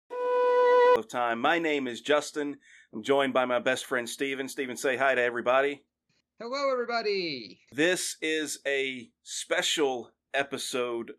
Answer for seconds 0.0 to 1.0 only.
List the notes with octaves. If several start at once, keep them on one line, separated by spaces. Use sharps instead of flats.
B4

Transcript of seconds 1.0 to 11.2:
of Time. My name is Justin. I'm joined by my best friend Steven. Steven, say hi to everybody. Hello, everybody. This is a special episode